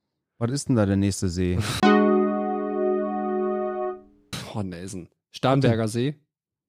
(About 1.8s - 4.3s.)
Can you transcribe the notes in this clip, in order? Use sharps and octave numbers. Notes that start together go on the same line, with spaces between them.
G#3 D4 F#4 G#4 D#5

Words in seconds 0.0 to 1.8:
was ist denn da der nächste See?